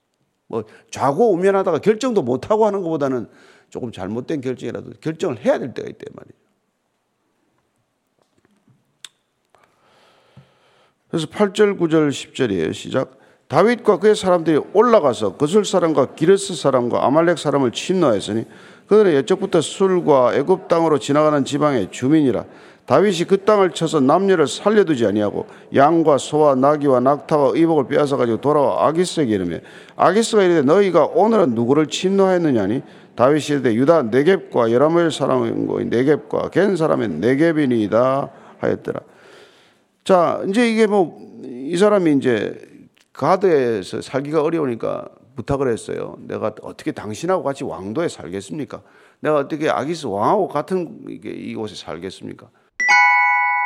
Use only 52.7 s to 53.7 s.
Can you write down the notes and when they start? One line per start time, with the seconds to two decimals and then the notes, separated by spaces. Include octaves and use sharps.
52.80 B6
52.89 G#5 B5 F#6 C#7